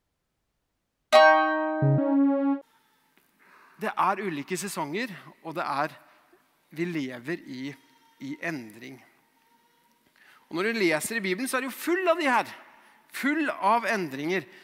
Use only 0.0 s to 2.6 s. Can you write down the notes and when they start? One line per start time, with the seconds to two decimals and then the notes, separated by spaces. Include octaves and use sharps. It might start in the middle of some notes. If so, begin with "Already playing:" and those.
1.13 D#4 G5 C#6
1.82 C#3
1.98 C#4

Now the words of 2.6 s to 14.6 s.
Det er ulike sesonger, og det er Vi lever i, i endring. Og Når du leser i Bibelen, så er det jo full av de her. Full av endringer.